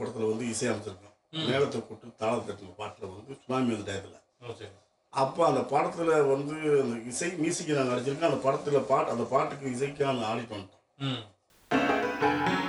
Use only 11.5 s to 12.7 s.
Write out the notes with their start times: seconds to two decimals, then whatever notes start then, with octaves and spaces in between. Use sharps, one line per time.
11.71 C#2 A3 B3 C#4 D4 E7
11.89 A3 G#4 D#5 G5
12.02 B4
12.20 F1 D3 A4 G5 G#5 B5
12.46 F#3 C#4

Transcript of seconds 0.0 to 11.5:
படத்தில் வந்து இசை அமைச்சிருக்கோம். மேளத்தை கூட்டு தாளத்தை தட்டுன பாட்டில் வந்து சுனாமி வந்த டயத்தில். அப்போ அந்த படத்தில் வந்து அந்த இசை மியூசிக் நாங்கள் அடிச்சிருக்கோம் அந்த படத்தில் பாட்டு அந்த பாட்டுக்கு இசைக்கு நாங்கள் ஆடி பண்ணிட்டோம்.